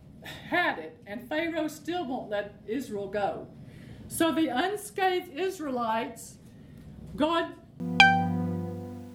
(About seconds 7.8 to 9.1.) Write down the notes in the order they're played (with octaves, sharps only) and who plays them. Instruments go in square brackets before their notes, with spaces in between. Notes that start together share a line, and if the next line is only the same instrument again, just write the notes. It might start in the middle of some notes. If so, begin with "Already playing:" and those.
Already playing: [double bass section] G2 F3 B3
[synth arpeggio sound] G5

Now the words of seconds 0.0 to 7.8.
had it, and Pharaoh still won't let Israel go. So the unscathed Israelites, God